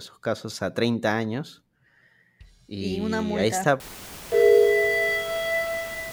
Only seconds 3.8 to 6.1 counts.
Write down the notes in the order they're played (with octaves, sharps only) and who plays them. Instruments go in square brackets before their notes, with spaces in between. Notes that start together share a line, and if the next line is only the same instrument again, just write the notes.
[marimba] G#4 A#4 [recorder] E5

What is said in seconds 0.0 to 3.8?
esos casos a 30 años. Y, Y una multa. ahí está,